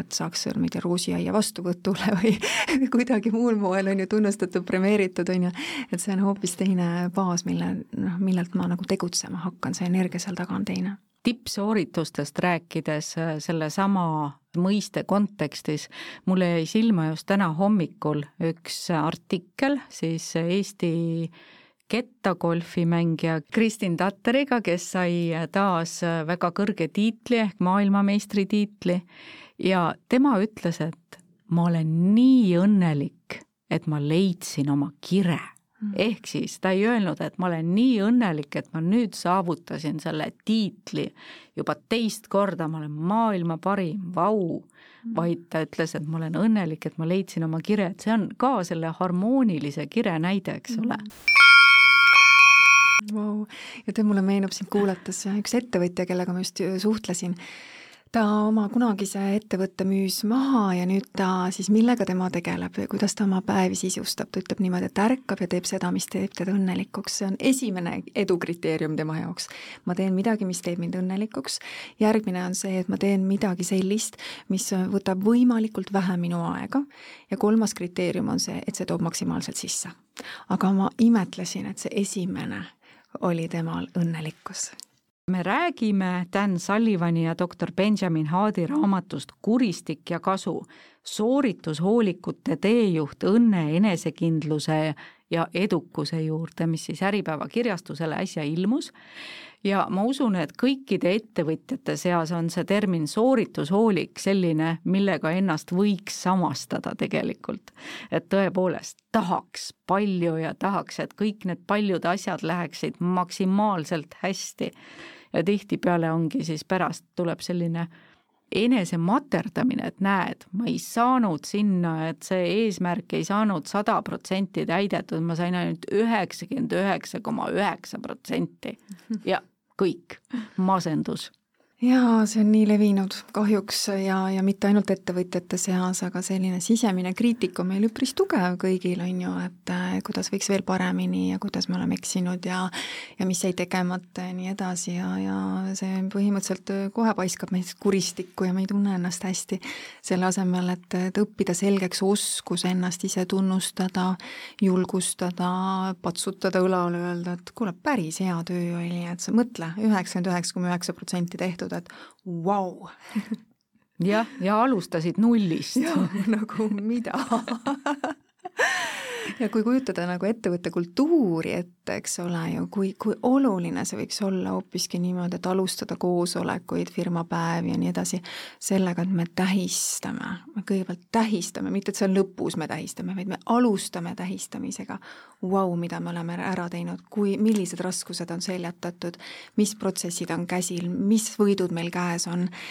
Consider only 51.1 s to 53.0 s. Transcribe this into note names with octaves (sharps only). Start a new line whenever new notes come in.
D7
C#6 F6 C#7
D7
C#6 F6 D#7
D#7
D#7